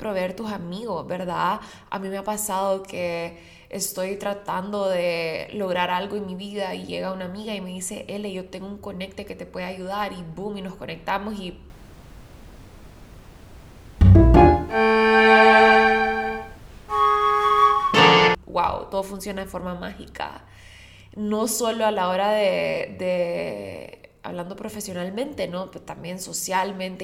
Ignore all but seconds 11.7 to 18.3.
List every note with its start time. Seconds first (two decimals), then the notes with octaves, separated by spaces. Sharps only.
14.01 F#2
14.15 A#1 E4
14.34 E2 D4 F4 G#5
14.72 A3 G5
16.91 G#4 C#6
17.94 F3 G#3 A#3 F4 A4 F#5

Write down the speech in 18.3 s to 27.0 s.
wow, todo funciona de forma mágica. No solo a la hora de, hablando profesionalmente, ¿no? Pero también socialmente